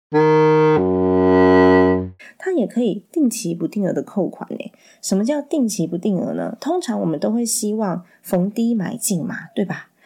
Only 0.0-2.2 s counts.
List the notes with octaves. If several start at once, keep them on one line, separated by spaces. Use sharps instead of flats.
D#3
F#2